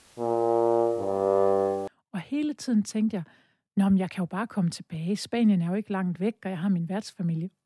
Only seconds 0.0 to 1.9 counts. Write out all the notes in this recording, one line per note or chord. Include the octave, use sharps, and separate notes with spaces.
A#2
G2